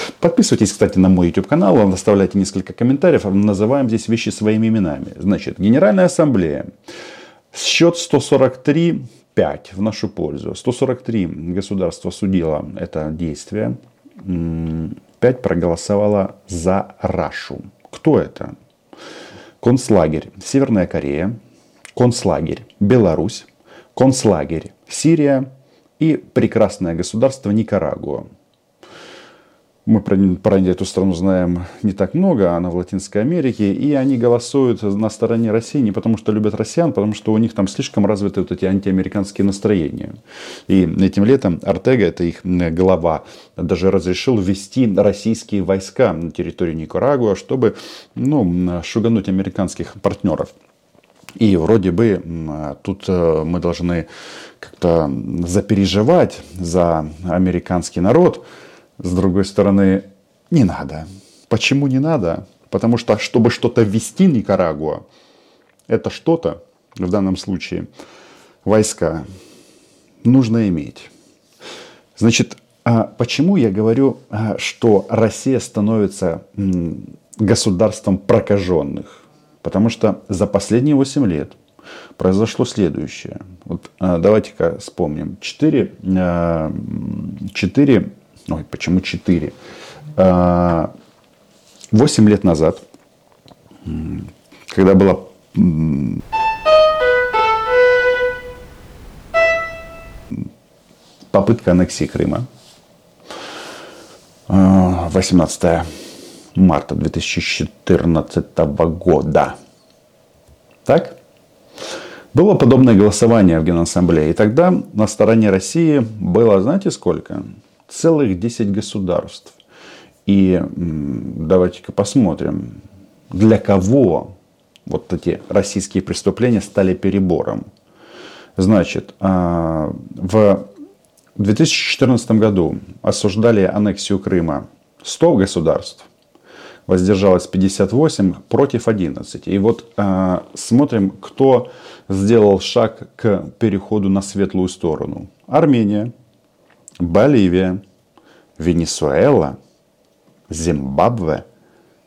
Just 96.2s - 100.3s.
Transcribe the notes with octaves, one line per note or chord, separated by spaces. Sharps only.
A5
D#5
B4
A4
B4
E5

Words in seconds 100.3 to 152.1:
попытка аннексии Крыма, 18 а, марта 2014 года. Так? Было подобное голосование в Генассамблее. И тогда на стороне России было, знаете сколько? Целых 10 государств. И давайте-ка посмотрим, для кого вот эти российские преступления стали перебором. Значит, а, в 2014 году осуждали аннексию Крыма 100 государств, воздержалось 58 против 11. И вот э, смотрим, кто сделал шаг к переходу на светлую сторону. Армения, Боливия, Венесуэла, Зимбабве,